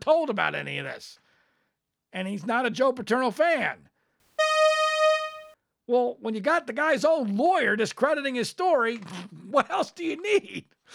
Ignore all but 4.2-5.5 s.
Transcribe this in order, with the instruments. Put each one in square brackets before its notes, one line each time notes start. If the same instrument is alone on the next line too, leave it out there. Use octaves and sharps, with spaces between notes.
[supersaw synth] D#5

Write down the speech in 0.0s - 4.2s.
told about any of this. And he's not a Joe Paterno fan.